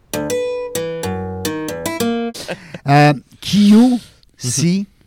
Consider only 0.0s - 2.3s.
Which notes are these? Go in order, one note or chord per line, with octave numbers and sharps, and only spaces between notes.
D2
B4
E3
F#2
D#3
E2
E4
A#3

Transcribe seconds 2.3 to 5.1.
euh, Kiyu, si,